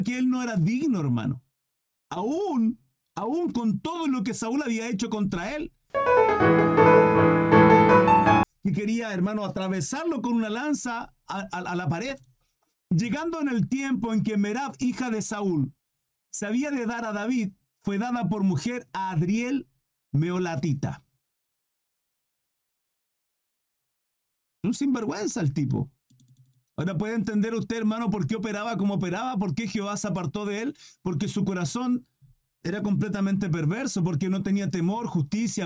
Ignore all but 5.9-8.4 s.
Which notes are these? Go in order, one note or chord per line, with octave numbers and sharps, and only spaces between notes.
C#5
B4
A4
G#4
A2 E3 G#3 F#4
G#4
A2 E3 G#3 A4
B4
A4
A2 E3 G#3
A2 E3 G#3 A4
A4
A2 F#3 B4
A5
A2 G#5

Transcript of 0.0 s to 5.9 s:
que él no era digno, hermano. Aún, aún con todo lo que Saúl había hecho contra él,